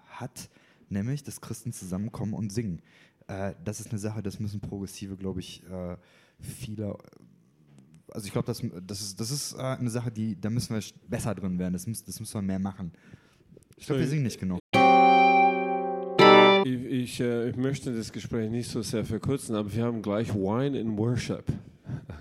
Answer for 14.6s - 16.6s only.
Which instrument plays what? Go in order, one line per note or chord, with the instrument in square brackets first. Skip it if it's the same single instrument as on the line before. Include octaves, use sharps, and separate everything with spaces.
[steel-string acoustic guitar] F#3 C4 G4 [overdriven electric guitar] G5
[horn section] B2 D#4 A4 [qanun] G3 B5 [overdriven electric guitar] D5